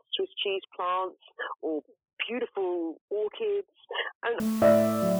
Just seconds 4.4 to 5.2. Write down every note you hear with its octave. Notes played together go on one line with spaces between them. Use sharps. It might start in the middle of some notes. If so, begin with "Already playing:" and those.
Already playing: A3
A2 D5 E5
F#3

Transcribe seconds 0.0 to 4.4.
Swiss cheese plants or beautiful orchids. And